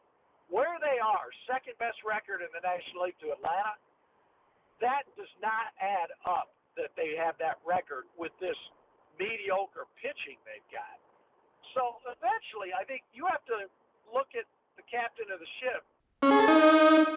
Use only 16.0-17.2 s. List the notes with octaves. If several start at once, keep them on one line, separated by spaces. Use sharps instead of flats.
C#4
G#4
A4
D#4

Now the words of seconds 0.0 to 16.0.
where they are, second best record in the National League to Atlanta. That does not add up that they have that record with this mediocre pitching they've got. So eventually, I think you have to look at the captain of the ship,